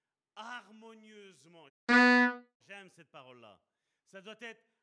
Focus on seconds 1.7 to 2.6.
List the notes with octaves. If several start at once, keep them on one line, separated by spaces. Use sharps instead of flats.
B3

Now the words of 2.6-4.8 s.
J'aime cette parole-là. Ça doit être